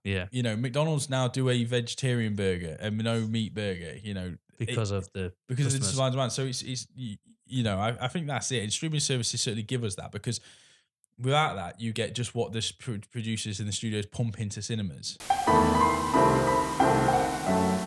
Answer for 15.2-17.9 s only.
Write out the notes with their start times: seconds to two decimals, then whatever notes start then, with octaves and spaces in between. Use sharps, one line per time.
15.30 G5
15.47 E2 D#3 A3 B5
15.75 B5
15.81 C6
16.14 C2 C3 D#3 A3 C4 B5
16.47 B5
16.79 C2 C3 D#3 A3 C4 G5
17.08 G5
17.13 F#5
17.46 F#2 F#3 A3 E5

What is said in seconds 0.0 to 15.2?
Yeah, You know, McDonald's now do a vegetarian burger and no meat burger. You know, because of the because of the supply demand. So it's, it's you, you know, I, I think that's it. And streaming services certainly give us that because without that, you get just what the pro- producers in the studios pump into cinemas.